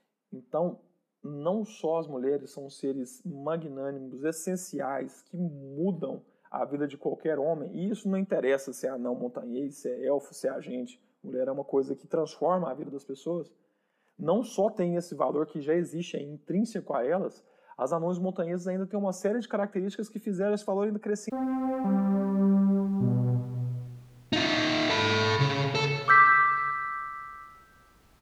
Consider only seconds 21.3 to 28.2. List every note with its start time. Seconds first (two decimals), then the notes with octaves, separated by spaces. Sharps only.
21.32 C4
21.84 G3
23.00 B2
24.33 D#4 F4
24.89 A4 B5
25.40 C#3
25.75 A4
26.08 D6 E6 G6 B6